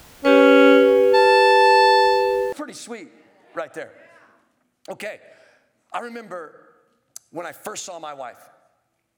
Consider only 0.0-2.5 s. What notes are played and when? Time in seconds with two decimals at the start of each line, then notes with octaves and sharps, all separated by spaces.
0.25 C#4 G4 B4
1.14 A5